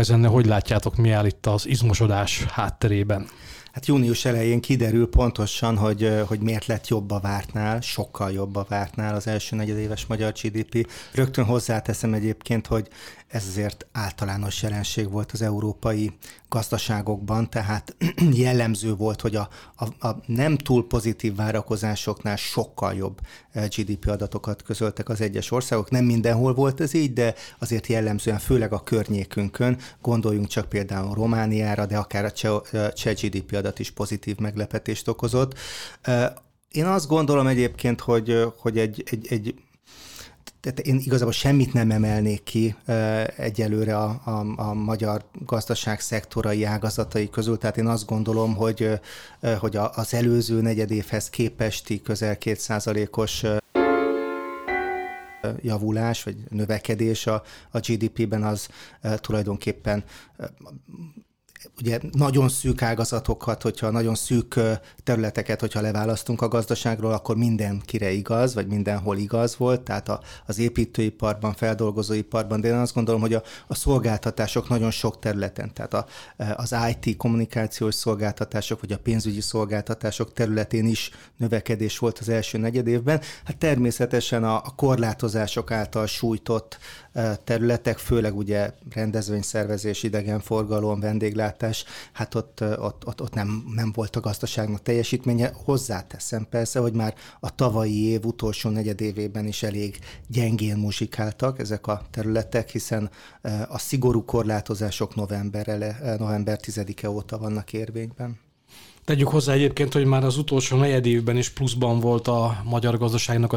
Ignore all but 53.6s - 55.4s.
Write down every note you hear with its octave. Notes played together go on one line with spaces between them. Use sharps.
C#4 F4 G#4 A4
F#4 G5 B6